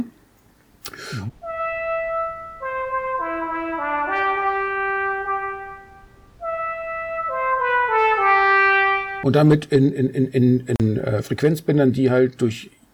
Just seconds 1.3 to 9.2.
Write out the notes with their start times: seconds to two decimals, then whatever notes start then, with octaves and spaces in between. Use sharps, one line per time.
1.43 E5
2.61 C5
2.90 C5
3.20 E4
3.48 E4
3.78 D4
4.08 G4
4.36 G4
5.25 G4
6.42 E5
7.29 C5
7.59 B4
7.88 A4
8.18 G4